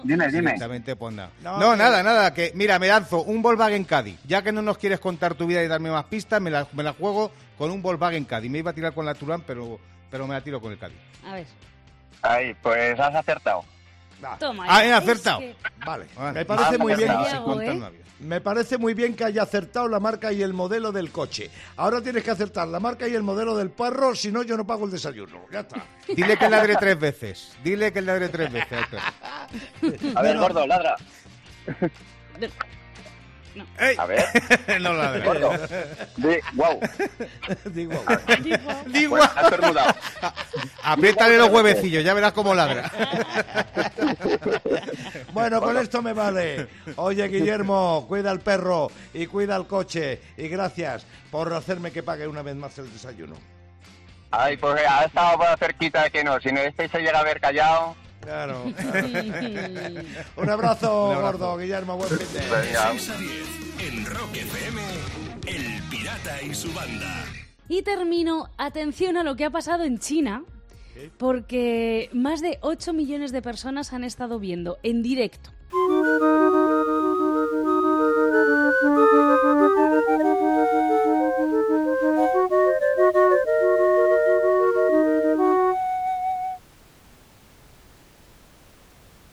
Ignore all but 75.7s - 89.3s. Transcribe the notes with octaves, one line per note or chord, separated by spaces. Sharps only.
F#4 C6
D#4 D6
A#4 F#6
D#4 D#6
F#4
D#4
A#4
D#4
F#4
D#4
A#4
D#4
F#4 D#6
D#4
A#4
D#4
A4 F#6
D4
C5
D4
A4 D#6
D4
C5
D4
G4 D#6
D#4 A5
A#4 A#5
D#4 G5
D#5
G4 F#5
D#4
A#4
D#4
A4
D#4
C5
D#4
A4
D#4
C5
D#4
C5 F#5
F#4
F#4 D#5
C5
C5 D5
F#4 D#5
F#4 D#5
C5 D5
A#4 D#5
F#4
F#4
A#4
A#4
F#4
F#4
A#4
F#4 D#5
D#4
A#4
D#4
F#4 F#5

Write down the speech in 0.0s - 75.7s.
no. Dime, dime. directamente, pues nada. No, No, que- nada, nada. Que, mira, me lanzo un Volkswagen Cádiz. Ya que no nos quieres contar tu vida y darme más pistas, me la, me la juego con un Volkswagen Cádiz. Me iba a tirar con la Turán, pero, pero me la tiro con el Cádiz. A ver. Ay, pues has acertado. Va, Toma. Ah, he acertado. Que- Vale. Vale. Me parece Ah, muy bien. ¿eh? Me parece muy bien que haya acertado la marca y el modelo del coche. Ahora tienes que acertar la marca y el modelo del perro, si no yo no pago el desayuno. Ya está. Dile que ladre tres veces. Dile que ladre tres veces. A ver, gordo, ladra. ¡Ey! A ver, no ladre. gordo. Di, wow. Digo, Digo, Bueno, has estornudado. apriétale los huevecillos, ya verás cómo ladra. bueno, con esto me vale. Oye, Guillermo, cuida al perro y cuida al coche. Y gracias por hacerme que pague una vez más el desayuno. Ay, pues ha estado por cerquita de que no. Si no este se llega a haber callado. Claro. Un abrazo, Un abrazo. gordo, Guillermo. Buen fin de. Venga. 6 a 10 en Rock FM, El Pirata y su banda. Y termino, atención a lo que ha pasado en China, porque más de 8 millones de personas han estado viendo en directo